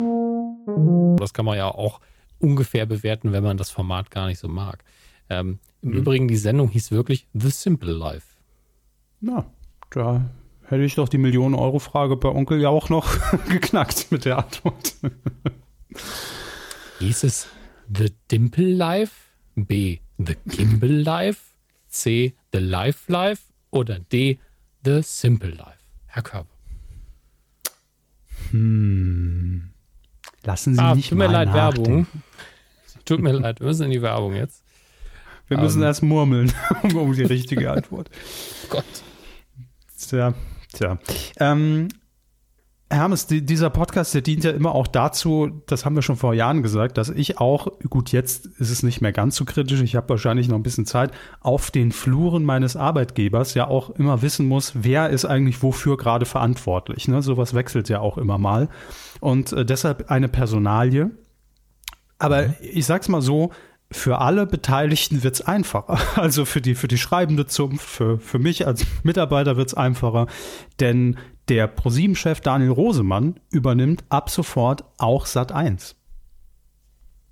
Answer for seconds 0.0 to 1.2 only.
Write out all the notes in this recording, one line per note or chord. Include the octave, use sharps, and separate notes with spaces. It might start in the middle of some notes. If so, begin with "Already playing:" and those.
Already playing: A#3
G#3
D#3
F3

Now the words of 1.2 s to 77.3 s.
Das kann man ja auch ungefähr bewerten, wenn man das Format gar nicht so mag. Ähm, Im mhm. Übrigen, die Sendung hieß wirklich The Simple Life. Na, da hätte ich doch die Millionen-Euro-Frage bei Onkel ja auch noch geknackt mit der Antwort. hieß es The Dimple Life? B. The Gimbal Life? C. The Life Life? Oder D. The Simple Life. Herr Körper. Hm. Lassen Sie ah, mich tut mir leid, nachdenken. Werbung. Tut mir leid, wir müssen in die Werbung jetzt. Wir müssen um, erst murmeln um die richtige Antwort. Gott. Tja, tja. Ähm, Hermes, die, dieser Podcast, der dient ja immer auch dazu, das haben wir schon vor Jahren gesagt, dass ich auch, gut, jetzt ist es nicht mehr ganz so kritisch, ich habe wahrscheinlich noch ein bisschen Zeit, auf den Fluren meines Arbeitgebers ja auch immer wissen muss, wer ist eigentlich wofür gerade verantwortlich. Ne? Sowas wechselt ja auch immer mal. Und äh, deshalb eine Personalie. Aber mhm. ich sag's mal so, für alle Beteiligten wird's einfacher. Also für die, für die schreibende Zunft, für, für mich als Mitarbeiter wird's einfacher. Denn der ProSieben-Chef Daniel Rosemann übernimmt ab sofort auch Sat 1.